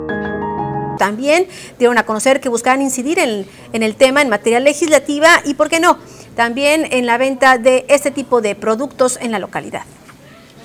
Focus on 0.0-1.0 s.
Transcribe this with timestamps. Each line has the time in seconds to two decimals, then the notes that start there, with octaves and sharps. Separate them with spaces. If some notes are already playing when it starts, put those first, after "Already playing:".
Already playing: D#2 D#3
0.09 G#3 G#6
0.25 G#6
0.33 G#3
0.42 A#5
0.57 F#1 G#5
0.74 G#5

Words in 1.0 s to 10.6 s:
También dieron a conocer que buscaban incidir en, el tema en materia legislativa y, ¿por qué no?, también en la venta de este tipo de productos en la localidad.